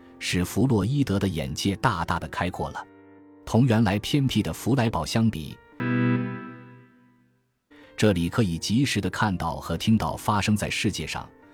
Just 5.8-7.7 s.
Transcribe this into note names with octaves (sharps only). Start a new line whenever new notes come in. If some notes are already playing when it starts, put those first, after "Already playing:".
Already playing: B2 G3 B3 E4